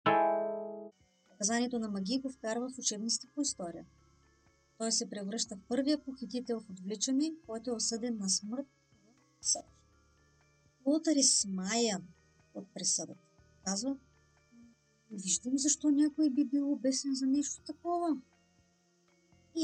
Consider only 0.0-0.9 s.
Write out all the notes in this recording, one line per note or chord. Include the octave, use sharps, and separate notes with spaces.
G#3 E4 A4 C#5 G5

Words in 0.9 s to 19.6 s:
Наказанието на Маги го вкарва в учебниците по история. Той се превръща в първия похитител в отвличане, който е осъден на смърт в съд. Уолтър е смаян от присъдата. Казва, виждам защо някой би бил обесен за нещо такова. И